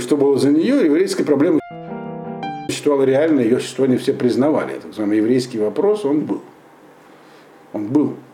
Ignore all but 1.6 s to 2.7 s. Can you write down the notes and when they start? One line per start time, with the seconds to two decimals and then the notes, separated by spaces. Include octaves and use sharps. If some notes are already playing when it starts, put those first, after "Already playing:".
Already playing: F5
1.70 E3
1.88 G3 A#3
2.06 E3
2.25 G3 A#3
2.43 D3 G5